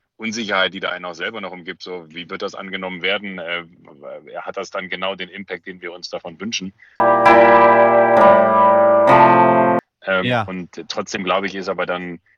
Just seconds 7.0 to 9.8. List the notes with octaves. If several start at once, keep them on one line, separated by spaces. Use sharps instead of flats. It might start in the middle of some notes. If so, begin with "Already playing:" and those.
Already playing: A#2 G3 E4 G4
A#2 G3 E4 G4
A2 G3
C3 F3 A3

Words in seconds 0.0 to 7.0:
Unsicherheit, die da einen auch selber noch umgibt, so wie wird das angenommen werden? Äh, hat das dann genau den Impact, den wir uns davon wünschen?